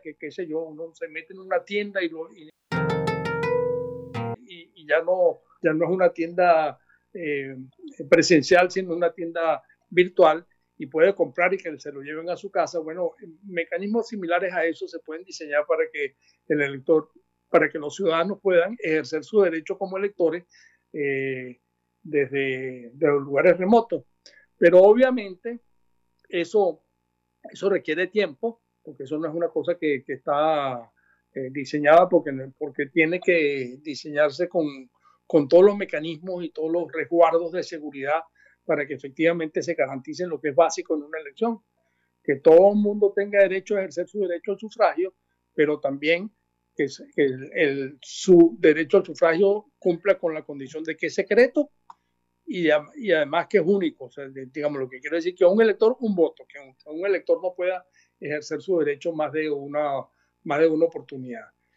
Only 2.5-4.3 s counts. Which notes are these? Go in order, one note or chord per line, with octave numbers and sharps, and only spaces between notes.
F2 C3 D#3 A#4
A4
A4
A#4
B4
A#2 G3 A#3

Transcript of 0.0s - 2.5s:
que, qué sé yo, uno se mete en una tienda y,